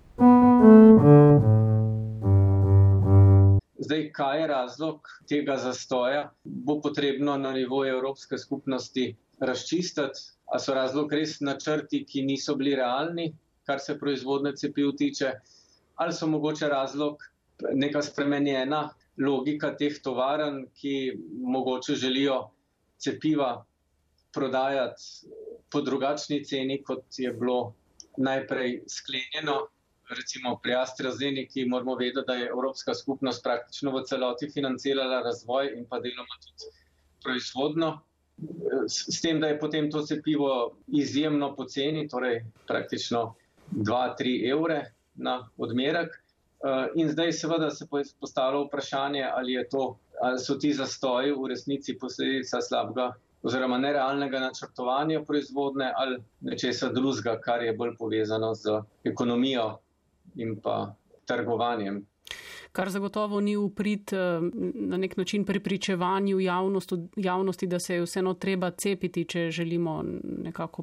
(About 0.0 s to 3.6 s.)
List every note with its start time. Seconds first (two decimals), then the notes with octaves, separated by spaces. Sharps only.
0.20 B3
0.61 A3
1.01 D3
1.42 A2
2.23 G2
2.63 G2
3.03 G2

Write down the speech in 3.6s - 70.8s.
Zdaj, kaj je razlog tega zastoja, bo potrebno na nivoju Evropske skupnosti razčistiti. A so razlog res načrti, ki niso bili realni, kar se proizvodne cepiv tiče, ali so mogoče razlog neka spremenjena logika teh tovarn, ki mogoče želijo cepiva prodajati po drugačni ceni, kot je bilo najprej sklenjeno. Recimo pri AstraZeneca moramo vedeti, da je Evropska skupnost praktično v celoti financirala razvoj in pa deloma tudi proizvodno. S tem, da je potem to cepivo izjemno poceni, torej praktično 2-3 evre na odmerek. In zdaj seveda se postavlja vprašanje, ali, to, ali so ti zastoji v resnici posledica slabega oziroma nerealnega načrtovanja proizvodne ali nečesa drugega, kar je bolj povezano z ekonomijo in pa trgovanjem. Kar zagotovo ni uprit eh, na nek način pripričevanju javnosti, javnosti, da se je vseeno treba cepiti, če želimo nekako